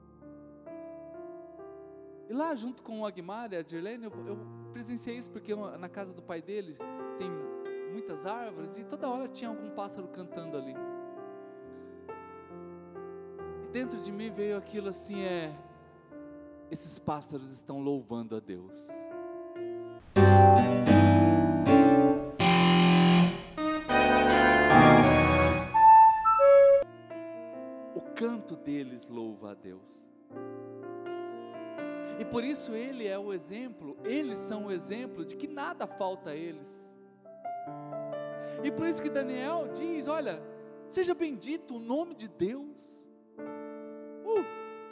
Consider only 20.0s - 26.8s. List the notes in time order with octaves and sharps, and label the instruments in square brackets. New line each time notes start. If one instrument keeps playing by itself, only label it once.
[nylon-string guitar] G2 C4 F#4 G4 D5
B2 B3
G2 E3 B3 D#4 E4
C3 C#4 D4 A4
[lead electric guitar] F3 G4
[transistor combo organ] D#4
[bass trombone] D2 [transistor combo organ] B3 G5 [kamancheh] D#5
[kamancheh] F4
[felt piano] B2 D#3 [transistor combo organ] A#3 G#5 D6
[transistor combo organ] E2 C#5 [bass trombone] F#3 [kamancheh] G#5
[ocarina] A5
E6
C#5